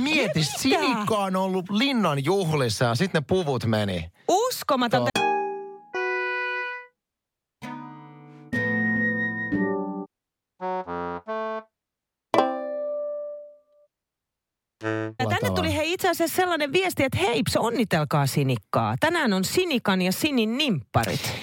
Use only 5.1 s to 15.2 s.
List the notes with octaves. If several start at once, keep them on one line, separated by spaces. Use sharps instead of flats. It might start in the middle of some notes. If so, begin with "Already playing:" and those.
G4 G#5
F#4 B4
D3 B3 D#4
A2 F3 A3 B3 A#6
B3
F#3 G3 D4
F#3
F2
A3
C4 E4 D5
A2